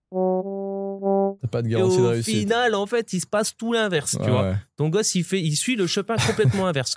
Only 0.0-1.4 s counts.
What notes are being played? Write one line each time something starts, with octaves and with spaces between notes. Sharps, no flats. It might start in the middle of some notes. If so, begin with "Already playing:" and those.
F#3
G3
G3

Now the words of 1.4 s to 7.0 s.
T'as pas de Et garantie de au réussite. final, en fait, il se passe tout l'inverse, tu vois. ouais. Ton gosse, il, fait, il suit le chemin complètement inverse.